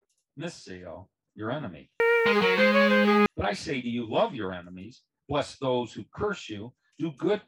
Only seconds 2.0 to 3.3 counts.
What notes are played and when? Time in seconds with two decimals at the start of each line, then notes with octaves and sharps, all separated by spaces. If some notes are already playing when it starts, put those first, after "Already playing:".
Already playing: A#4
2.26 G#3
2.34 G#4
2.41 F#3 A#4
2.57 G#3 C5
2.73 C#5
2.89 C5
3.06 G#4